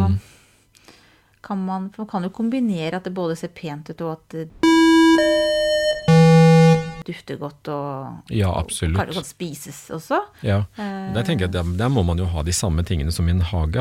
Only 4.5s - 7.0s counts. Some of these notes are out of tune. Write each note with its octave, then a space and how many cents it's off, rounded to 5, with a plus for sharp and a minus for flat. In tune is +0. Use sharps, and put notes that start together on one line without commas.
E4 -15
D#5 -40
E3 -20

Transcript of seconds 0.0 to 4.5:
Mm kan man, man kan jo kombinere at det både ser pent ut og at det